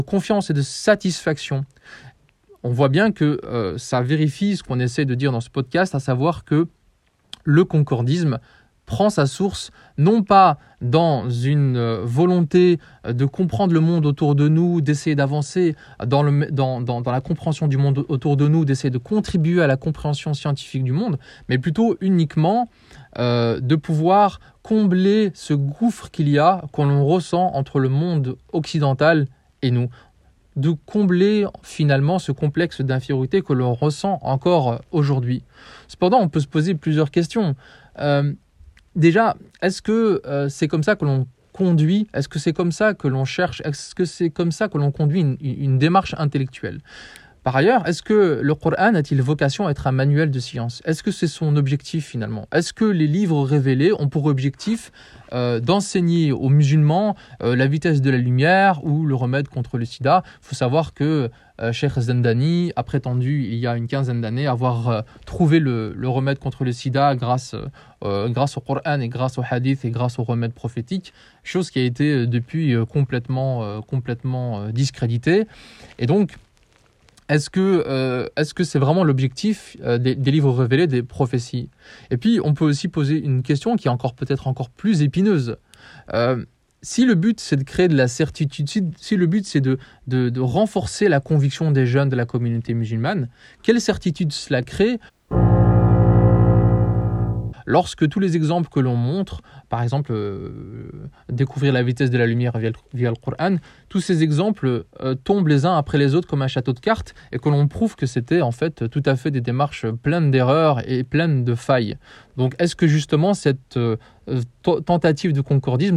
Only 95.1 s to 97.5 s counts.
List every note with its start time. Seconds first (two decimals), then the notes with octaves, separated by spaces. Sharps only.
95.32 A#1 G#2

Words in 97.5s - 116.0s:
lorsque tous les exemples que l'on montre, par exemple découvrir la vitesse de la lumière via le Coran, tous ces exemples euh, tombent les uns après les autres comme un château de cartes et que l'on prouve que c'était en fait tout à fait des démarches pleines d'erreurs et pleines de failles. Donc est-ce que justement cette euh, tentative de concordisme